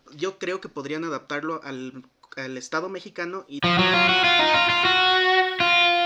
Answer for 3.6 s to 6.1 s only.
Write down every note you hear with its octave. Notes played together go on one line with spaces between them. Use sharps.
F3
F#3
F4
F#4
F4
D#4
F4
F4
F#4
F4